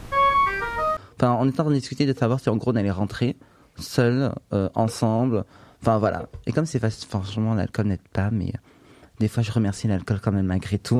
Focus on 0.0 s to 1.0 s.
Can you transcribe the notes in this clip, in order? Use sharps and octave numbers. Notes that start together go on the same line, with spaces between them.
C#5
C#6
G4
A#4
D#5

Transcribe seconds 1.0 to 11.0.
enfin on est en train de discuter de savoir si en gros on allait rentrer seuls euh, ensemble. Enfin voilà. Et comme c'est facile, franchement l'alcool n'aide pas mais des fois je remercie l'alcool quand même malgré tout.